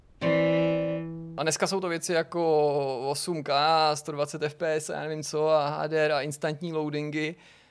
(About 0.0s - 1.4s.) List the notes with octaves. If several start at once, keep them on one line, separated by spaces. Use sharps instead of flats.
E3 C4 D5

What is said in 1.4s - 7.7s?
A dneska jsou to věci jako 8K, 120 FPS a já nevím co, a HDR a instantní loadingy,